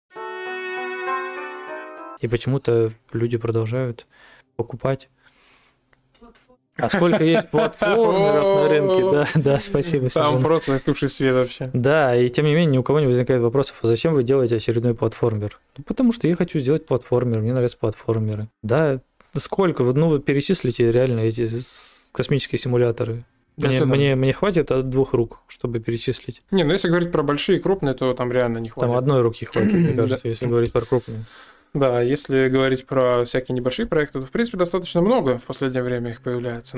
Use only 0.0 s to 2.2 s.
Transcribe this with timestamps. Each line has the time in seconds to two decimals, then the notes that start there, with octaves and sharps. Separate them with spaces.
0.16 A3 F#4 A4
0.45 B3 B4
0.77 B3 B4
1.06 C4 C5
1.36 D4 D5
1.67 D#4 D#5
1.97 E4 E5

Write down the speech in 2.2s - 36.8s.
И почему-то люди продолжают покупать. А сколько есть платформеров на рынке, да, да, спасибо. Там просто затухший свет вообще. Да, и тем не менее ни у кого не возникает вопросов, а зачем вы делаете очередной платформер? Ну, потому что я хочу сделать платформер, мне нравятся платформеры. Да, сколько? Ну, вы перечислите реально эти космические симуляторы. Мне, мне, мне хватит от двух рук, чтобы перечислить. Не, ну если говорить про большие и крупные, то там реально не хватит. Там одной руки хватит, мне кажется, если говорить про крупные. Да, если говорить про всякие небольшие проекты, то, в принципе, достаточно много в последнее время их появляется.